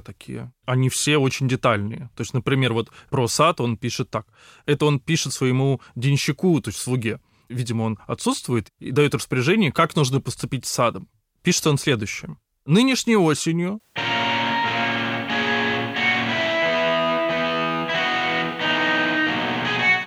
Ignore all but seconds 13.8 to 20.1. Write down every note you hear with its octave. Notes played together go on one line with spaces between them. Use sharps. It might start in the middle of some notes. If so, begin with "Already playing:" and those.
A#2 A#3 C#4 A#4
A#2 A#3 C#4
A#2 A#3 C#4 G#4
A#2 A#3 C#4 F#4
E4
E3 B3
E3 B3
E4
E3 B3 F#4
E3 B3 D#4
B2 F#3 A#3
G#4
F#4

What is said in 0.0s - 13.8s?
такие. Они все очень детальные. То есть, например, вот про сад он пишет так. Это он пишет своему денщику, то есть слуге. Видимо, он отсутствует и дает распоряжение, как нужно поступить с садом. Пишет он следующее. Нынешней осенью